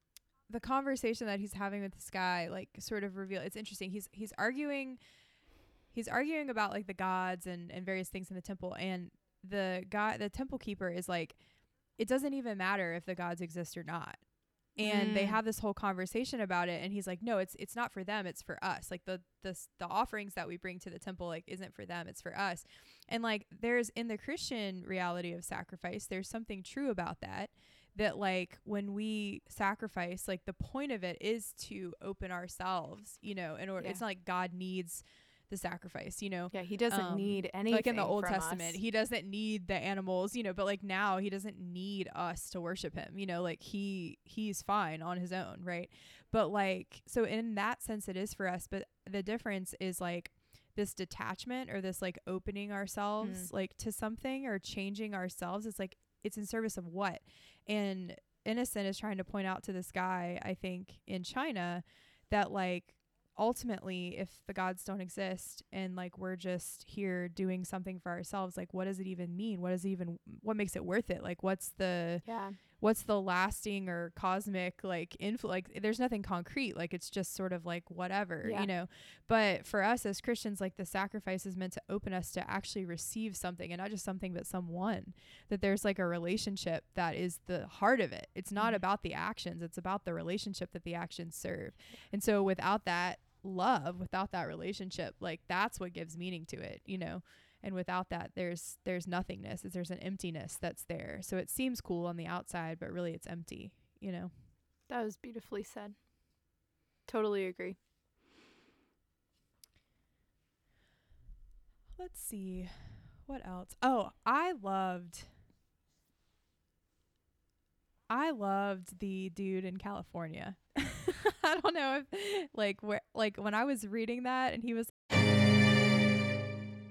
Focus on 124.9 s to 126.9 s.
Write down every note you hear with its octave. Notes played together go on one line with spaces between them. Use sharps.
G#2 C3 D5